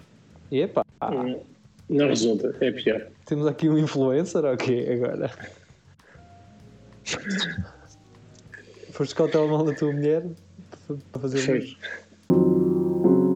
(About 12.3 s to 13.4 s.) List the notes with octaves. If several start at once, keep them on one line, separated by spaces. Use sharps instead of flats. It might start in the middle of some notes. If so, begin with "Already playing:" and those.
Already playing: F2 D#3 F#3 C4
C#3 F#3 C4